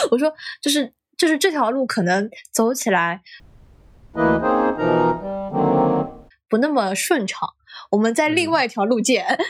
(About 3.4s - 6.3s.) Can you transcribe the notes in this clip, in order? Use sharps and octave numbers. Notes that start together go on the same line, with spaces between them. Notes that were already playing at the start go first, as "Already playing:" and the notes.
D2 E3 A#3 E4 B4 D#5
A#3 C4 C#4 D#4 G#4 C5
B2 E3 F3 D#4 A#4 A#5
G3
D3 D#3 F#3 A#3 C4